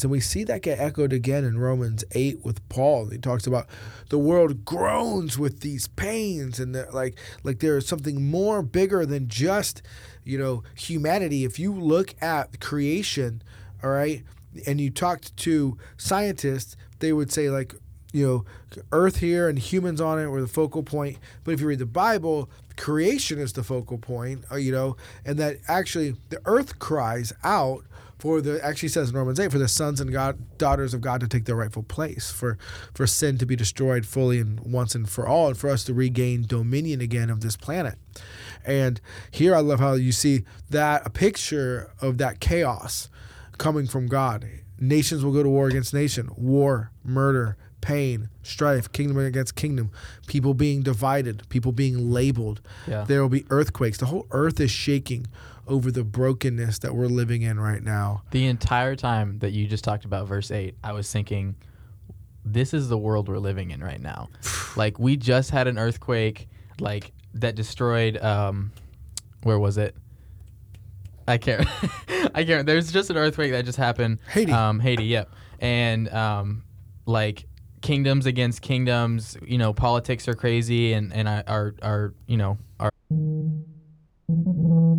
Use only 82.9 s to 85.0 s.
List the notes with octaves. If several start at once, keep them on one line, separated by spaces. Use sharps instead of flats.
D#3
E3
F#3
D#3
E3